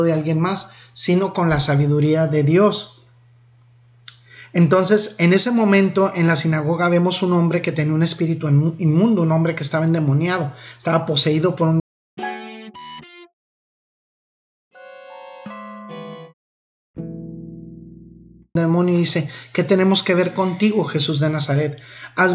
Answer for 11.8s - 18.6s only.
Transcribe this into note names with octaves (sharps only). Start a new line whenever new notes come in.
A3 F#4 G#5
D#2 B5
F4
C5 C#5 F#5 F#6
F#5 A5 A#5
G#3 E5 C6 D6 F#6
D#2 E3 B3 B5 C#6
B1 E3 A3